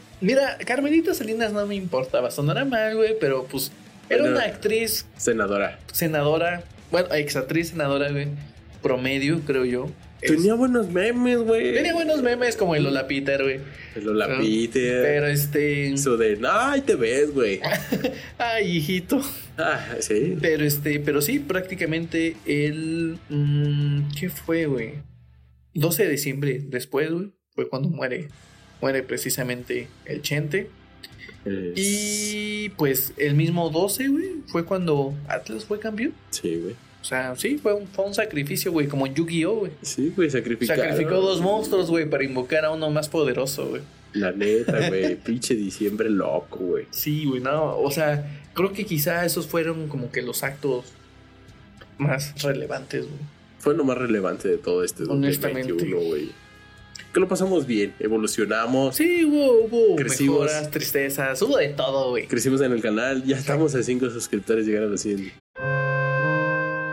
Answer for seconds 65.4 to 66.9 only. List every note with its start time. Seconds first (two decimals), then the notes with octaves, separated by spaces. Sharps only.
65.58 C#3 C5
66.21 D#3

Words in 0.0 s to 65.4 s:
Mira, Carmelita Salinas no me importaba. Sonará mal, güey, pero pues. Era Bueno. una actriz Senadora. senadora. Bueno, exactriz senadora, güey. Promedio, creo yo. Es- Tenía buenos memes, güey. tenía buenos memes como el Lola Peter, güey. El Lola Peter. Pero este. Eso de, ay, te ves, güey. Ay, hijito. Ah, sí. Pero este, pero sí, prácticamente el. mm, ¿Qué fue, güey? 12 de diciembre después, güey. Fue cuando muere. Muere precisamente el Chente. Es- Y pues el mismo 12, güey, fue cuando Atlas fue campeón. Sí, güey. O sea, sí, fue un, fue un sacrificio, güey, como en Yu-Gi-Oh, güey. Sí, güey, sacrificaron. Sacrificó dos monstruos, güey, para invocar a uno más poderoso, güey. La neta, güey. Pinche diciembre loco, güey. Sí, güey, no, o sea, creo que quizá esos fueron como que los actos más relevantes, güey. Fue lo más relevante de todo este Honestamente. 2021, güey. Que lo pasamos bien, evolucionamos, Sí, hubo, hubo Crecimos. mejoras, tristezas, hubo de todo, güey. crecimos en el canal, ya estamos a 5 suscriptores, llegar a los 100.